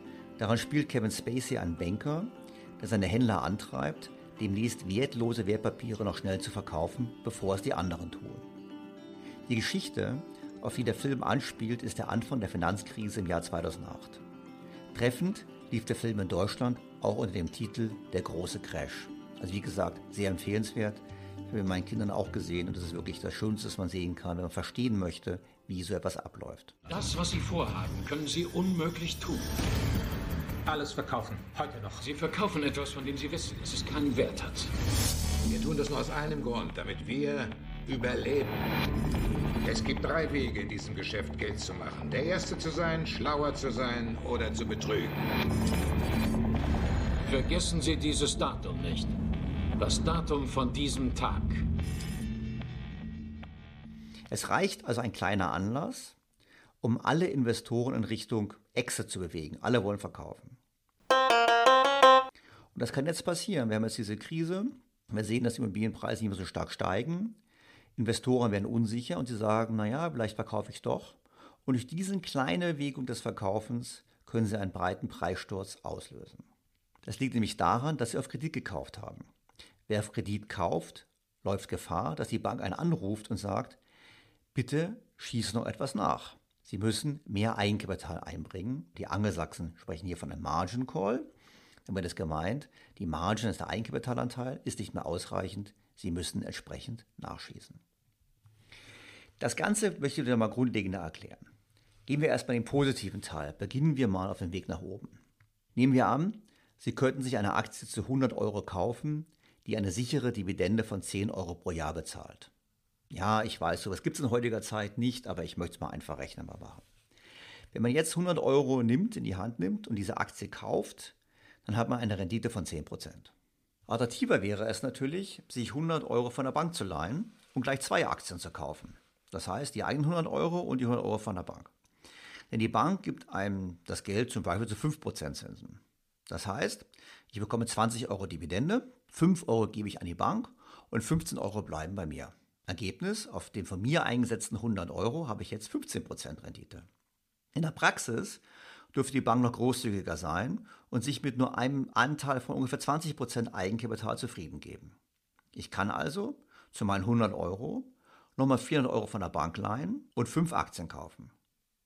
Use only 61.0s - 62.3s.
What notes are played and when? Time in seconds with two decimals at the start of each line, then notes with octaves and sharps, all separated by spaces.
61.10 C4
61.30 A#3
61.48 A#3
61.66 C4
61.84 C#4
62.02 C4